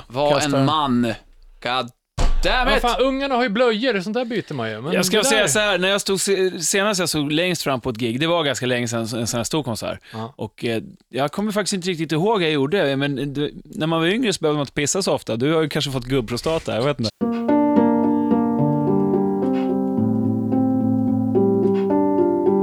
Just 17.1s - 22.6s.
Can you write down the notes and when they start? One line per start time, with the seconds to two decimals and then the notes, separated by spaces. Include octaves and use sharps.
17.21 A#3
17.48 D4
17.76 A#3
18.04 D4
18.31 A#3
18.59 D3
18.87 G3
19.13 G3
19.42 C4
19.69 G3
19.97 A2
20.25 A2
20.52 C4
20.80 A2
21.07 A2
21.35 G3
21.63 G3
21.90 D4
22.18 F4
22.46 G3